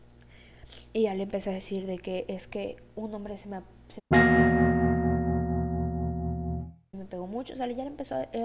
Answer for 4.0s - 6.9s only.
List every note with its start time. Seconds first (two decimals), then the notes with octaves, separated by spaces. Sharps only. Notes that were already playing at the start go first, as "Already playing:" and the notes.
4.11 D#2 B2 E3 F5 G#5 A#6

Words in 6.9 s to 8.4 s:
me pegó mucho, o sea, ya le empezó a,